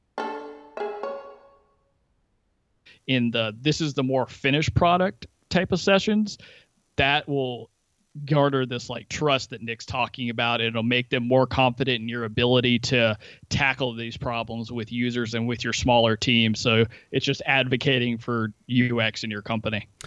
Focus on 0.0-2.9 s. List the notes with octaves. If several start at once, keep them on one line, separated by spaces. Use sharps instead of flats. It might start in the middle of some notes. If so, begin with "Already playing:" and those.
D4 A4
G#4 E5
C#5